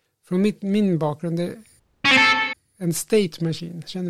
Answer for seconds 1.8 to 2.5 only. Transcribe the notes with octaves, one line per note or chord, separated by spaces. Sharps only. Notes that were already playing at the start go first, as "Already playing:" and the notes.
C#4
C4
A4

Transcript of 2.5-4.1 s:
en state machine. Känner